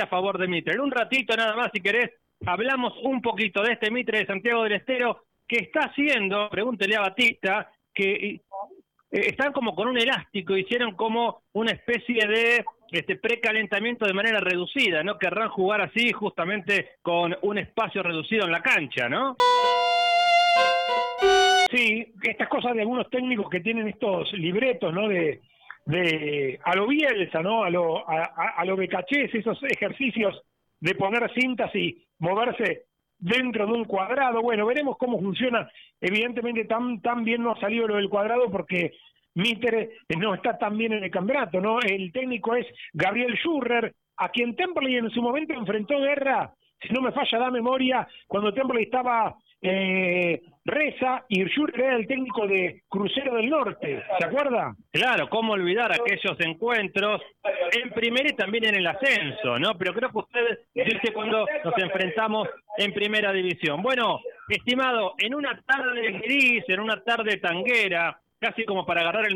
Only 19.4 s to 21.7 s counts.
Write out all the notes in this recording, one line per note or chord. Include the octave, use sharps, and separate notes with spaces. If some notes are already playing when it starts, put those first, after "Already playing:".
Already playing: B4
F5
C5
B4
G4 F#5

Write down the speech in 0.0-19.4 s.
a favor de Mitre. En un ratito nada más, si querés, hablamos un poquito de este Mitre de Santiago del Estero, que está haciendo, pregúntele a Batista, que eh, están como con un elástico, hicieron como una especie de este precalentamiento de manera reducida, ¿no? Querrán jugar así justamente con un espacio reducido en la cancha, ¿no?